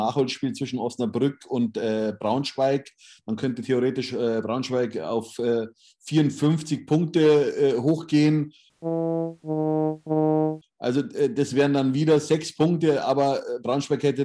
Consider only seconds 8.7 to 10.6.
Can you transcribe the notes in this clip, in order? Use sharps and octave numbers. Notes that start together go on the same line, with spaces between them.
E3
D#3
D#3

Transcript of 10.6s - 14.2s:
Also äh, das wären dann wieder sechs Punkte, aber Braunschweig hätte